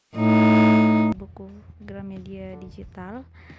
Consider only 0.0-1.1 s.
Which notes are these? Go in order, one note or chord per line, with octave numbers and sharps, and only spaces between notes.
A2 D#4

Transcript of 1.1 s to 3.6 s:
buku Gramedia digital.